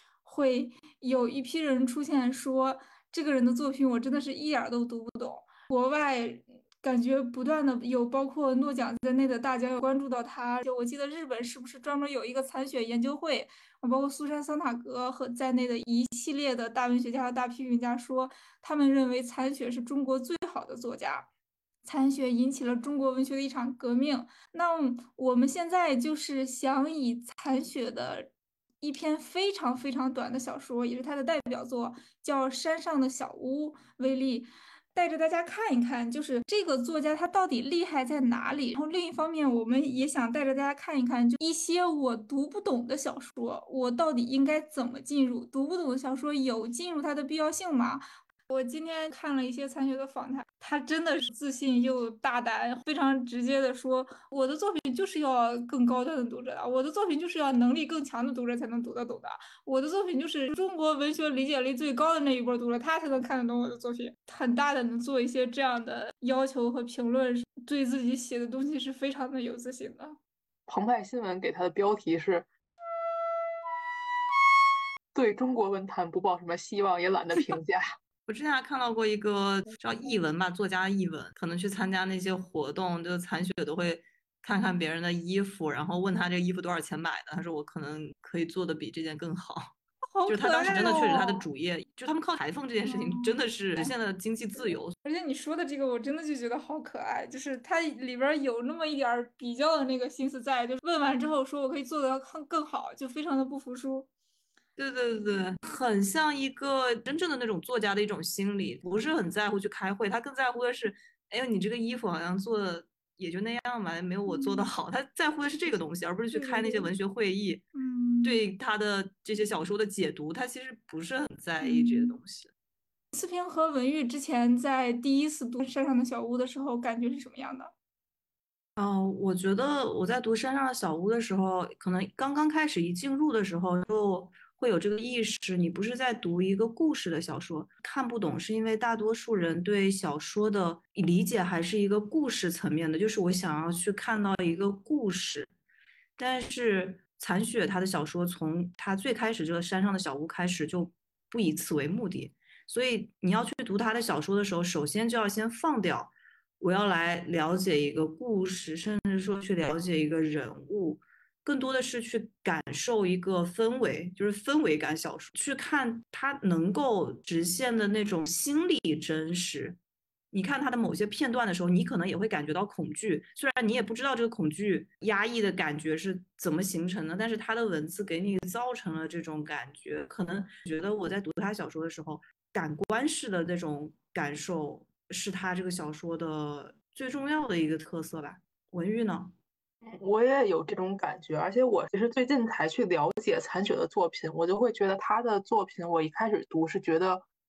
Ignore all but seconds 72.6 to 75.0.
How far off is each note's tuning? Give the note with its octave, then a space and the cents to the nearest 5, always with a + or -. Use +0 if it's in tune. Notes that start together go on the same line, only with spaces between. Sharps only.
E5 +25
B5 -15
C#6 -20